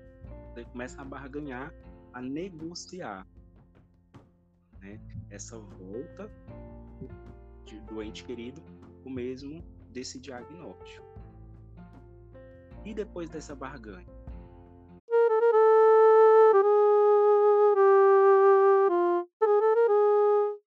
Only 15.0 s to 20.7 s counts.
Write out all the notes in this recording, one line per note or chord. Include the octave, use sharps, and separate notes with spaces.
A#4
A4
A#4
A4
G4
G#4
G4
F4
A4
G#4
A4
A#4
G#4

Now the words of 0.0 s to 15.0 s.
Você começa a barganhar, a negociar né? essa volta de, do ente querido, o mesmo desse diagnóstico. E depois dessa barganha?